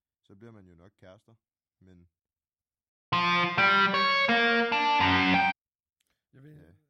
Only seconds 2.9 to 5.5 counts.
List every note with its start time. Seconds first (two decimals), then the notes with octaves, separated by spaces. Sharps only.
3.13 F3
3.58 G3
3.94 C#5
4.29 A#3
4.72 D4
5.00 F#2
5.34 G5